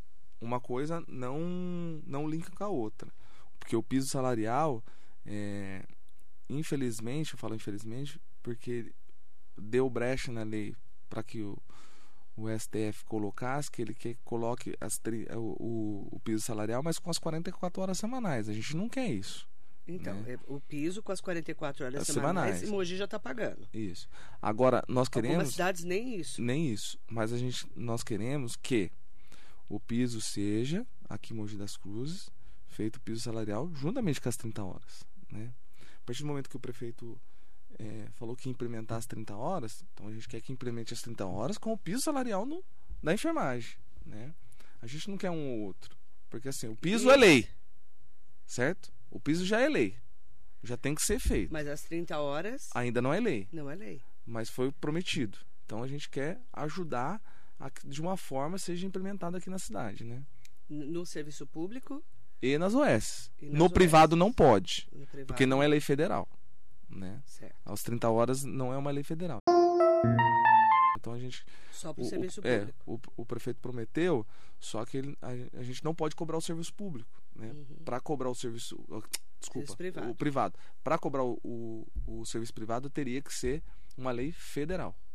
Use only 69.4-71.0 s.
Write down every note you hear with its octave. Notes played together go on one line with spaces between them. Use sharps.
F4
E5
A#2
A#5
A5
C6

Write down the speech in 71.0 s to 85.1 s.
Então a gente. Só para o serviço público. É, o, o prefeito prometeu, só que ele, a, a, gente não pode cobrar o serviço público. Né? Uhum. Para cobrar o serviço. Desculpa, privado. o privado. Para cobrar o, o, o, serviço privado teria que ser uma lei federal.